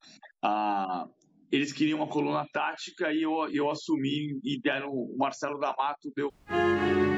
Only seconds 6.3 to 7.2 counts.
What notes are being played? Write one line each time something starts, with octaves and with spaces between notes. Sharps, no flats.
F#2 D3 G#3 D4 F4 G#4
F#4